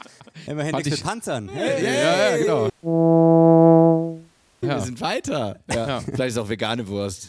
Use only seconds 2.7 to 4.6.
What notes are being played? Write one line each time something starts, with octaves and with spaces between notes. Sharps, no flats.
E3